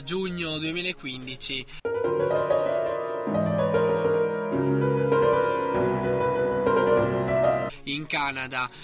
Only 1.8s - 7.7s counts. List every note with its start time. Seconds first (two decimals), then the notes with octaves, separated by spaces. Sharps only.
1.85 A#4
1.94 B4
2.04 F2 D3 F#3 A#4 C5
2.20 B4 C#5
2.31 D#5
2.35 C5 D5
2.50 C#5 D#5
2.65 D5 E5
2.86 C5 D5
3.27 G#2 E3
3.34 D#5
3.46 D5
3.58 B4 C#5
3.74 A#4 C5
3.89 A#4
4.05 A#4
4.51 C#2 C#3 F#3
4.81 B4
4.97 B4
5.12 A#4 C5
5.22 C5 D5
5.33 B4
5.73 C2 B2 F#3
6.04 B4
6.20 B4
6.35 B4
6.51 B4
6.66 A#4 C5
6.76 A#4 C5
6.87 C5 D5
6.97 C2 A#2 F#3
7.28 D5 E5
7.43 D#5 F5